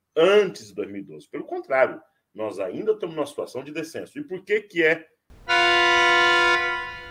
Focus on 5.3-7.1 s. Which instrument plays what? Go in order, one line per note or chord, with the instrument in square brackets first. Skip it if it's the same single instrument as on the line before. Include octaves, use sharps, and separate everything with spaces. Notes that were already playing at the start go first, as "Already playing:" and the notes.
[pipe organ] F4 B4 F#5 B5 F6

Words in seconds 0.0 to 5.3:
antes de 2012. Pelo contrário, nós ainda estamos numa situação de descenso. E por que, que é